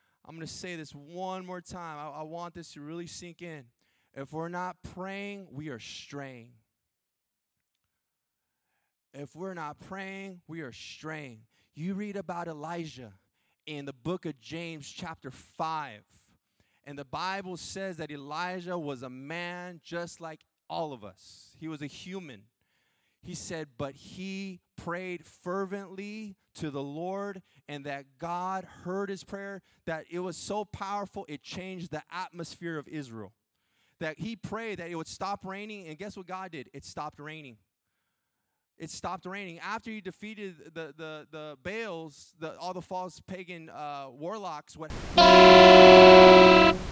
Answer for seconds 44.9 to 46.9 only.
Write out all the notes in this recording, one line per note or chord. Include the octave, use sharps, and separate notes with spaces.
F#3 E4 F4